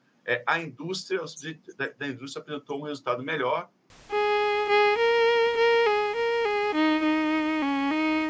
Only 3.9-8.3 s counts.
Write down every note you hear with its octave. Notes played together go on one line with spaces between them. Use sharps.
G#4
G#4
A#4
A#4
G#4
A#4
G#4
D#4
D#4
C#4
D#4